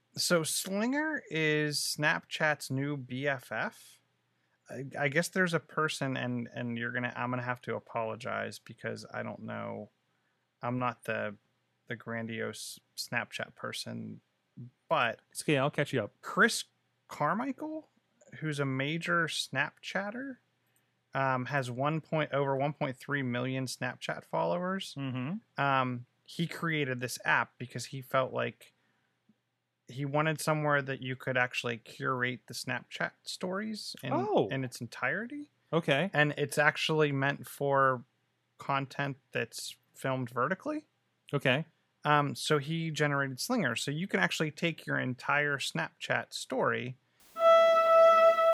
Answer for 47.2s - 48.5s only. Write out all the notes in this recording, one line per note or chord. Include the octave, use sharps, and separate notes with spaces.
E5
E5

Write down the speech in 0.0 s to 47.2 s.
So Slinger is Snapchat's new BFF. I, I guess there's a person, and and you're gonna I'm gonna have to apologize because I don't know. I'm not the the grandiose Snapchat person, but It's okay, I'll catch you up. Chris Carmichael, who's a major Snapchatter, um, has one point over 1.3 million Snapchat followers Mm-hmm. um, he created this app because he felt like he wanted somewhere that you could actually curate the Snapchat stories in, Oh. in its entirety. Okay. And it's actually meant for content that's filmed vertically. Okay. Um, so he generated Slinger. So you can actually take your entire Snapchat story